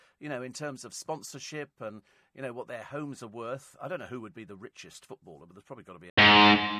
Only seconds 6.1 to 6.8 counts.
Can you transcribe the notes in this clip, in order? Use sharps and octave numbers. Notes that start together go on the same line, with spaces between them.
G#2